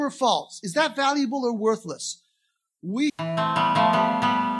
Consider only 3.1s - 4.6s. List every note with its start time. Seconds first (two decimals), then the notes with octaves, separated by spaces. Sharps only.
3.19 E3
3.37 A3 C4
3.56 G3 B3
3.75 F3 A3
3.93 G3 B3
4.22 G3 B3